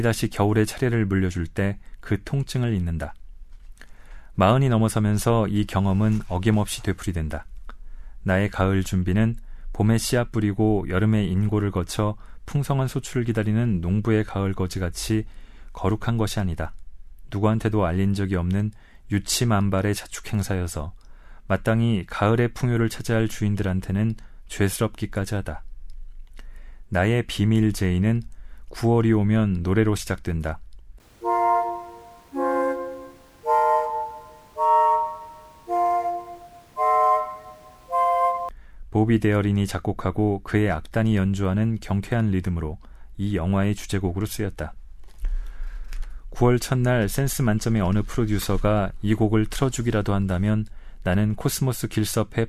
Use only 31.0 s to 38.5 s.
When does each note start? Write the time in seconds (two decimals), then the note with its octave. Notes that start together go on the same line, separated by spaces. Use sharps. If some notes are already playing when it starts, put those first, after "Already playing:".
31.20 F4 A#4 F5 A#5
32.32 C#4 F4 C5
33.44 A#4 D#5 A5 C6
34.54 A4 D#5 A#5 C#6
35.66 F4 A#4 F5
36.77 A4 D#5 F#5 C6
37.89 C5 F5 C6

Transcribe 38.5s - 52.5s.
보비 데어린이 작곡하고 그의 악단이 연주하는 경쾌한 리듬으로 이 영화의 주제곡으로 쓰였다. 9월 첫날 센스 만점의 어느 프로듀서가 이 곡을 틀어주기라도 한다면 나는 코스모스 길섶의